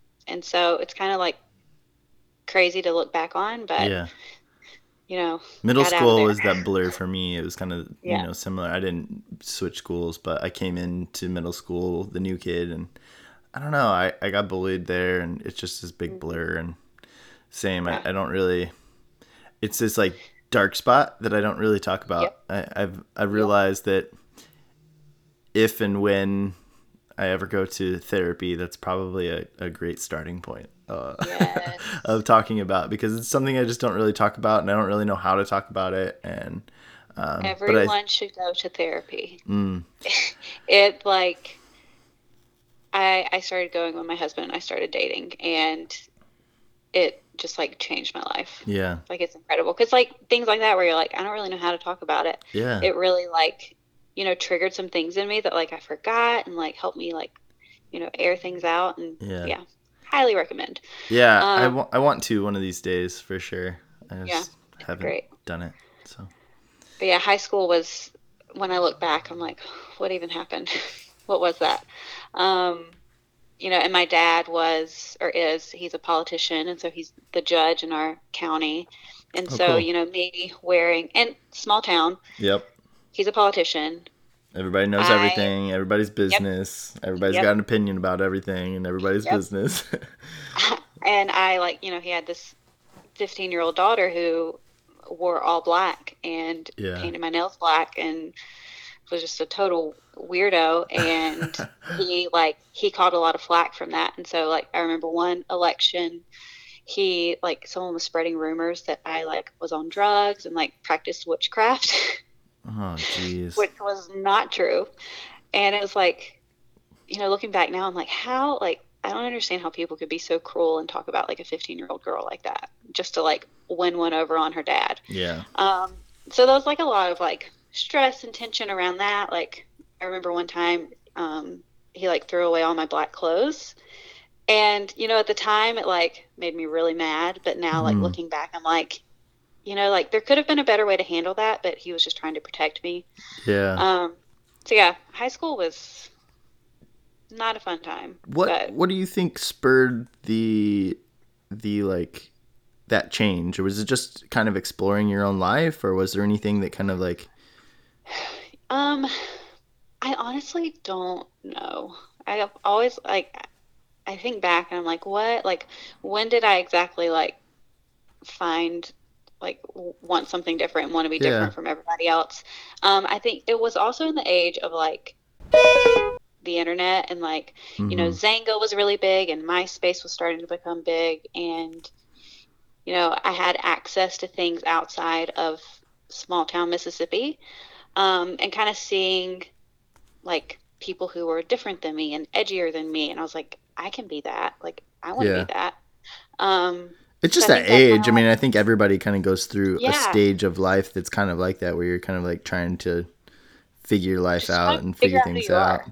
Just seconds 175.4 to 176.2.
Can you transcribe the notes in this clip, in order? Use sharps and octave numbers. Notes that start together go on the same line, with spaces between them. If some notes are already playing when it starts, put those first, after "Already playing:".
B4 D#5
D#5
C#5
A#4
G#4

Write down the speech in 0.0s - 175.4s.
And so it's kind of like crazy to look back on, but Yeah. you know, Middle got out of school was that blur for me. It was kind of Yeah. you know similar. I didn't switch schools, but I came into middle school the new kid, and I don't know. I I got bullied there, and it's just this big mm-hmm. blur. And same, Yeah. I, I don't really. It's this like dark spot that I don't really talk about. I, I've I realized that if and when I ever go to therapy, that's probably a, a great starting point uh, Yes. of talking about because it's something I just don't really talk about and I don't really know how to talk about it. And um, everyone I, should go to therapy. mm, it like I I started going when my husband and I started dating and it just like changed my life. yeah, Like it's incredible cuz like things like that where you're like I don't really know how to talk about it. yeah, It really like you know triggered some things in me that like I forgot and like helped me like you know air things out and Yeah. yeah. Highly recommend. yeah. I um, wa- I want to one of these days for sure. I just haven't great. done it. So But yeah, high school was when I look back, I'm like, what even happened? what was that? Um, you know, and my dad was or is he's a politician, and so he's the judge in our county, and Oh, so cool. you know me wearing and small town, yep. he's a politician. Everybody knows I- everything. Everybody's business. Everybody's Yep. got an opinion about everything, and everybody's Yep. business. and I like, you know, he had this 15 year old daughter who wore all black and Yeah. painted my nails black and was just a total weirdo. And he like, he caught a lot of flack from that. And so like, I remember one election, he like, someone was spreading rumors that I like was on drugs and like practiced witchcraft, oh, jeez. which was not true. And it was like, you know, looking back now, I'm like, how, like, I don't understand how people could be so cruel and talk about like a 15 year old girl like that just to like win one over on her dad. Yeah. Um, so there was like a lot of like stress and tension around that. Like, I remember one time um, he like threw away all my black clothes. And, you know, at the time it like made me really mad. But now, like, Mhm. looking back, I'm like, you know, like there could have been a better way to handle that, but he was just trying to protect me. Yeah. Um, so yeah, high school was not a fun time. what but- What do you think spurred the the like that change, or was it just kind of exploring your own life, or was there anything that kind of like Um, I honestly don't know. I have always like, I think back and I'm like, what? Like, when did I exactly like find like want something different and want to be different Yeah. from everybody else? Um, I think it was also in the age of like